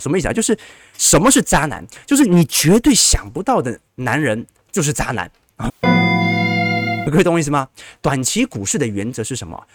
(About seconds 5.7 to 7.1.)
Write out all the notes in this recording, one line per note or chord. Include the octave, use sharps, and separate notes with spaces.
A2 F3 F#3 B3 B4 F5